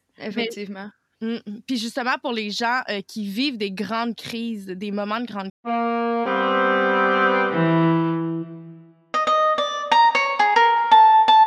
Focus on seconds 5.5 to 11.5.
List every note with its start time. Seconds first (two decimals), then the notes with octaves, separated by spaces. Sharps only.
5.66 A#3
6.25 G3 B3 C4
7.51 E3
9.14 D#5
9.27 D#5
9.58 D5
9.92 A#5
10.15 C#5
10.39 G#4
10.56 A#4
10.91 A5
11.28 A5